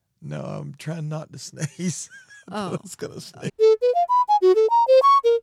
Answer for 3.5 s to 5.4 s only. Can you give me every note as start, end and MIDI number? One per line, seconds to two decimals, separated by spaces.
3.60 3.73 69
3.82 3.93 71
3.95 4.04 77
4.09 4.22 83
4.28 4.37 80
4.42 4.55 66
4.55 4.69 69
4.70 4.86 82
4.88 5.00 72
5.03 5.18 85
5.24 5.36 70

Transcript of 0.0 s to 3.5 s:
No, I'm trying not to sneeze. Oh. I was gonna sneeze.